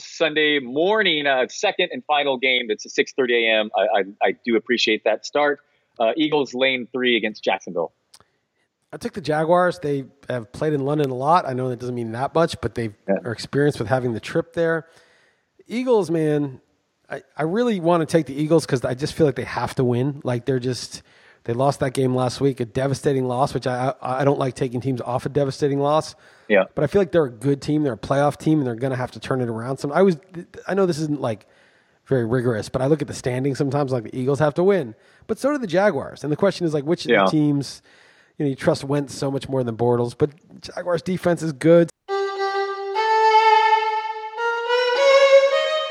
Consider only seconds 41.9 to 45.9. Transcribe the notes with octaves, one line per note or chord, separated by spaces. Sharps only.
G4
G4
A4
A#4
B4
C#5
D#5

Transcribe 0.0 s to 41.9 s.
Sunday morning, uh, second and final game. It's a 6:30 a.m. I, I, I do appreciate that start. Uh, Eagles lane three against Jacksonville. I took the Jaguars. They have played in London a lot. I know that doesn't mean that much, but they Yeah. are experienced with having the trip there. Eagles, man, I, I really want to take the Eagles because I just feel like they have to win. Like they're just they lost that game last week, a devastating loss, which I I, I don't like taking teams off a devastating loss. Yeah. But I feel like they're a good team. They're a playoff team, and they're going to have to turn it around. Some I was I know this isn't like very rigorous, but I look at the standings sometimes like the Eagles have to win, but so do the Jaguars. And the question is like which of the teams you know, you trust Wentz so much more than Bortles, but Jaguars defense is good